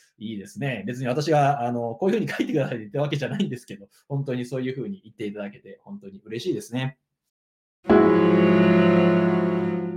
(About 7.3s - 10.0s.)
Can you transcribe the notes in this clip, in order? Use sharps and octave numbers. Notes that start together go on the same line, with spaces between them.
G#2 F3 F#3 G#3 E4 F#4